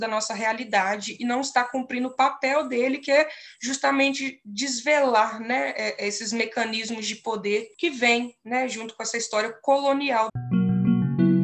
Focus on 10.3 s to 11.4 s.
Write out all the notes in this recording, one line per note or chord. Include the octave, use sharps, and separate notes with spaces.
B2
F#3 A#3
B2
F#3 A#3
C#3
F#3 B3 E4